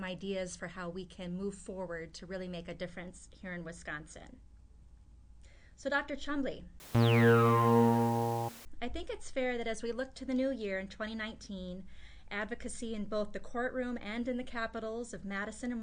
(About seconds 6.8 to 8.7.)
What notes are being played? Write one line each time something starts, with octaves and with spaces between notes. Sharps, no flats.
A#2 A#3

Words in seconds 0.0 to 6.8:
ideas for how we can move forward to really make a difference here in Wisconsin. So, Dr. Chumbley,